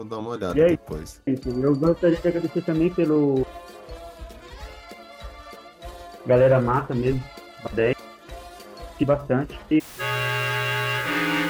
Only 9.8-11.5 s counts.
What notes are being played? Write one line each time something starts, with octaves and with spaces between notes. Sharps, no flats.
B2 G#4 C#5
E3 F3 D4 D#4 G#4